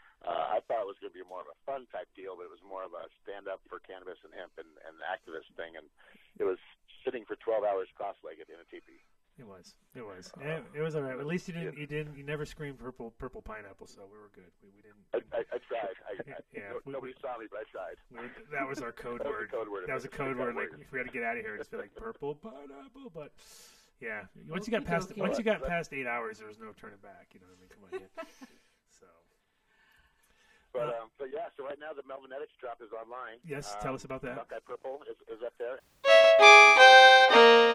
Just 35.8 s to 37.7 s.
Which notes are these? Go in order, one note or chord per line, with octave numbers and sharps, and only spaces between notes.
C#5 E5
G#4 D6
C5 G5
A#3 D#5